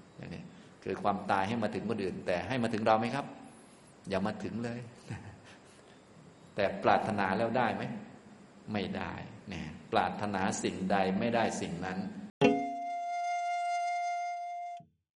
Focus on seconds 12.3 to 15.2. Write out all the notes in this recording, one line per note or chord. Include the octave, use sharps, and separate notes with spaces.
C#3 B3 F5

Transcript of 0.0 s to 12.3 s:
อย่างนี้คือความตายให้มาถึงคนอื่น แต่ให้มาถึงเราไหมครับอย่ามาถึงเลยแต่ปรารถนาแล้วได้ไหมไม่ได้เนี่ยปรารถนาสิ่งใดไม่ได้สิ่งนั้น